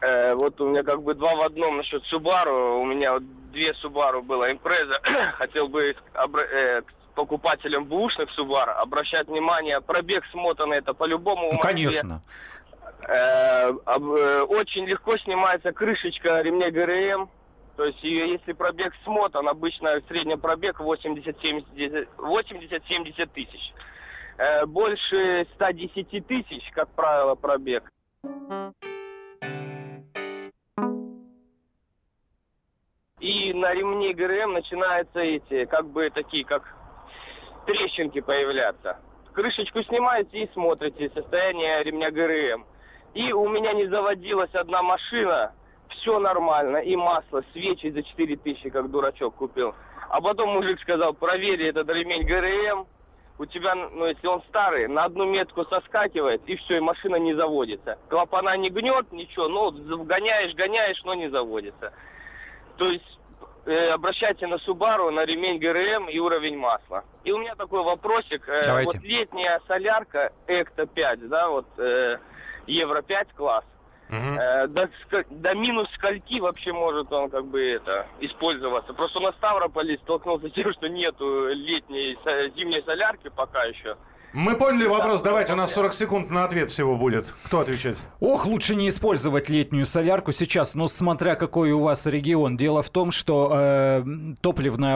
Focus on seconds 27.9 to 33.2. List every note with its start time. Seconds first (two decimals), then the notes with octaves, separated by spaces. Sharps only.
28.24 C#4 D4 D5
28.50 G3
28.82 G4 A4
29.42 C2 D3 F#5 A5
30.15 G2 A4 D5 D#5 F#5 B5
30.78 G#3 B3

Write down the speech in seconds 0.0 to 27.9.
Э, вот у меня как бы два в одном насчет Subaru. У меня вот две Subaru было импреза. Хотел бы обра- э, к покупателям бушных Subaru обращать внимание, пробег смотан это по-любому. Ну, конечно. Э, э, очень легко снимается крышечка ремня ГРМ. То есть ее, если пробег смотан, обычно средний пробег 80-70 тысяч. Э, больше 110 тысяч, как правило, пробег.